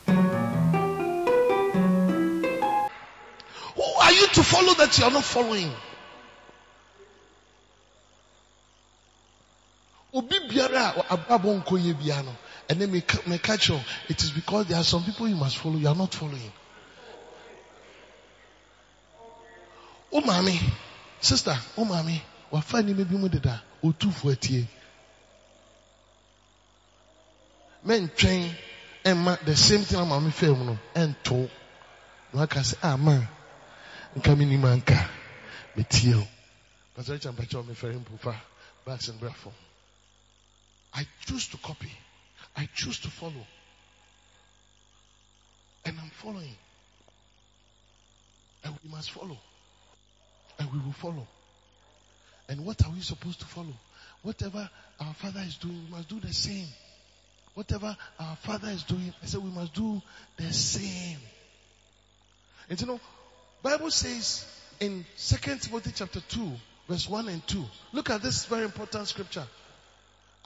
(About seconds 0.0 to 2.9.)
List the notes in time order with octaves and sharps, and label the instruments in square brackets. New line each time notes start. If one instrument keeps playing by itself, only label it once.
[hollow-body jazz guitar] F#3
A#2
E2
G4
F4
B4
G4
F#3
E4
C5
G#5